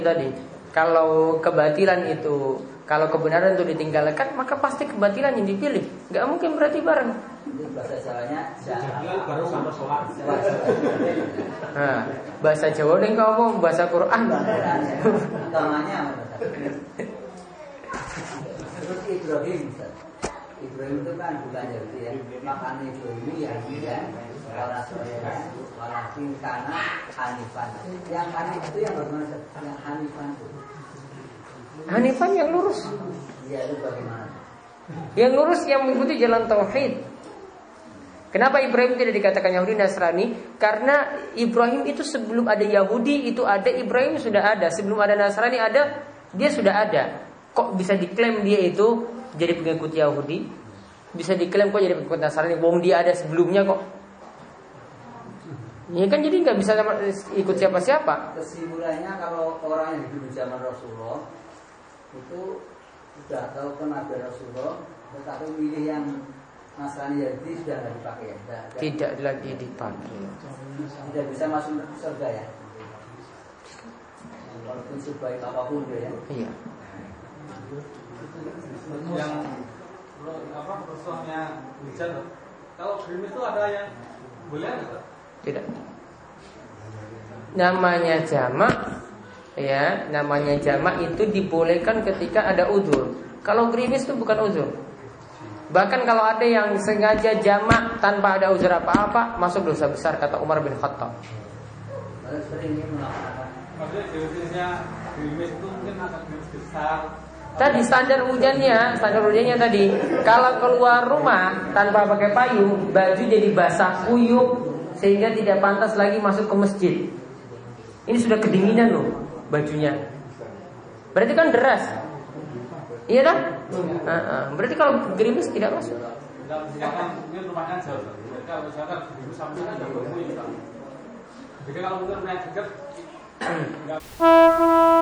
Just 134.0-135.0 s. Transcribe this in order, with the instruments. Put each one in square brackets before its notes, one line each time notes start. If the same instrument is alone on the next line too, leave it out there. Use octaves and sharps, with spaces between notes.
[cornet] E4
E4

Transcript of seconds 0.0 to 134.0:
tadi. Kalau kebatilan itu, kalau kebenaran itu ditinggalkan, maka pasti kebatilan yang dipilih. Nggak mungkin berarti bareng. Bahasa Jawanya baru sama sholat. Nah, bahasa Jawa deh kamu, bahasa Quran. Utamanya Terus Ibrahim. Ibrahim itu kan bukan Yahudi ya Makanya Ibrahim Yahudi ya Wala soya Walakin kana Hanifan Yang Hanif itu yang bagaimana? Yang Hanifan itu Hanifan yang lurus, Dia itu bagaimana? yang lurus yang mengikuti jalan tauhid. Kenapa Ibrahim tidak dikatakan Yahudi Nasrani? Karena Ibrahim itu sebelum ada Yahudi itu ada Ibrahim sudah ada, sebelum ada Nasrani ada dia sudah ada. Kok bisa diklaim dia itu jadi pengikut Yahudi? Bisa diklaim kok jadi pengikut Nasrani? Wong dia ada sebelumnya kok. Ya kan jadi nggak bisa ikut siapa-siapa. Kesimpulannya kalau orang yang hidup di zaman Rasulullah itu sudah tahu ada Rasulullah, tetapi milih yang Nasrani Yahudi sudah tidak dipakai ya? Tidak lagi dipakai. tidak bisa masuk surga ya. Walaupun sebaik apa pun dia ya. Iya. Yang lo- apa rusuhnya hujan. Kalau gerimis itu ada yang boleh nggak? Tidak. Namanya jamak ya, namanya jamak itu dibolehkan ketika ada uzur. Kalau gerimis itu bukan uzur. Bahkan kalau ada yang sengaja jamak tanpa ada uzur apa-apa, masuk dosa besar kata Umar bin Khattab. Maksudnya gerimis itu mungkin agak gerimis besar. Tadi standar hujannya, standar hujannya tadi kalau keluar rumah tanpa pakai payung, baju jadi basah kuyup sehingga tidak pantas lagi masuk ke masjid. Ini sudah kedinginan loh bajunya. Berarti kan deras. Iya kan? Berarti kalau gerimis tidak masuk. Jadi kalau nggak mungkin rumahnya dekat nggak